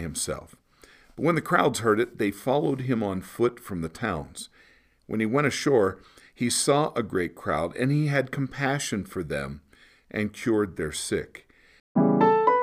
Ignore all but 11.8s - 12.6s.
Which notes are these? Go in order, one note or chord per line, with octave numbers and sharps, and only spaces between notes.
C#3 E3 G3 B3
A4 A5
B4 B5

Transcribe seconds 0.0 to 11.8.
himself. When the crowds heard it, they followed him on foot from the towns. When he went ashore, he saw a great crowd, and he had compassion for them and cured their sick.